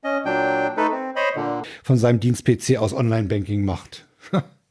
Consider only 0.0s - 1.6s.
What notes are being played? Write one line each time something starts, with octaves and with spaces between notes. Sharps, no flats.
C#4 D#5
A#2 F#3 D4 G5
A3 D#4 A4 B4
C4
C5 C#5 D#5 B5
A#2 D3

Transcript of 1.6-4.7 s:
von seinem Dienst-PC aus Online-Banking macht. da